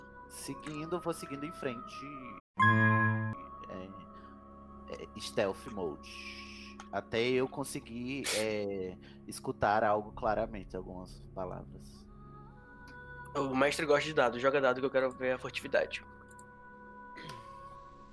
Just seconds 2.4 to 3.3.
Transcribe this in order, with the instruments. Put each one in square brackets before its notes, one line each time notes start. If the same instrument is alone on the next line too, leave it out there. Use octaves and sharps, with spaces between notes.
[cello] A2 [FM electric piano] C6 G#6